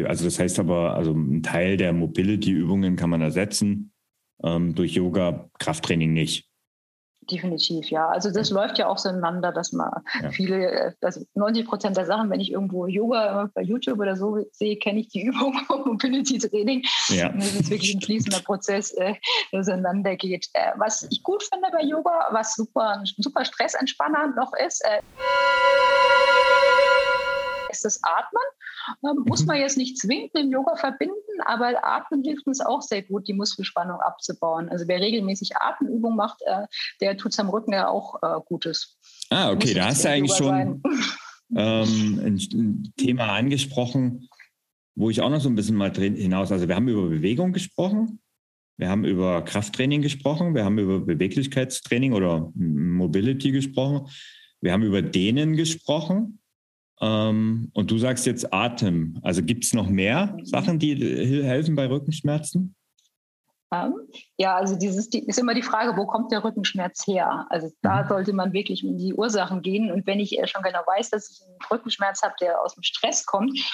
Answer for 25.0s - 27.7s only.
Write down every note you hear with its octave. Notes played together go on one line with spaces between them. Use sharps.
C5 C#5 B5 F6